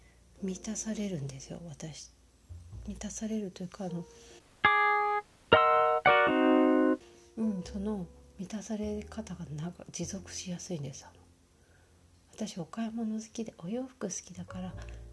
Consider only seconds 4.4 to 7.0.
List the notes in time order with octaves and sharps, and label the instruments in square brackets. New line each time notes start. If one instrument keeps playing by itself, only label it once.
[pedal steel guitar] G#4 D6
A#4 D#5 F#5 C6 E6
F#4 A#4 D5 F#5
C4 D#4 F#4